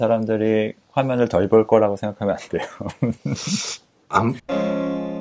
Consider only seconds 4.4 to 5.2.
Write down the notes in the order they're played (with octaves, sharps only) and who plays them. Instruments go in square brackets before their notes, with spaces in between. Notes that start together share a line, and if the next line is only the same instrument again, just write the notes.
[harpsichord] F3 G#3 [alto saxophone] C#4